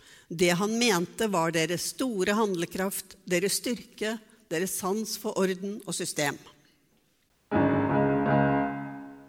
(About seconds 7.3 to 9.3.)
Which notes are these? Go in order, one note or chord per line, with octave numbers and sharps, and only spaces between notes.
G#1 F#2 D3 G#3
C#2 C#3 G#3
C#2 C#3 G#3